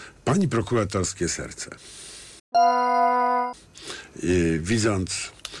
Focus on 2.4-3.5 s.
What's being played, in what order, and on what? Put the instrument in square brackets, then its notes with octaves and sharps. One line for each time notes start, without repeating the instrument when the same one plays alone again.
[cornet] B3 [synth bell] F5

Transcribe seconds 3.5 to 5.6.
y, widząc